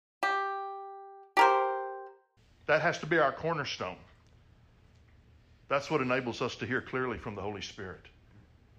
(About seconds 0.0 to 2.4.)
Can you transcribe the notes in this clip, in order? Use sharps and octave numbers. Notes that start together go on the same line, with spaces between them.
G4
G4 A#4 C5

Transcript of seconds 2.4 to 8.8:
That has to be our cornerstone. That's what enables us to hear clearly from the Holy Spirit.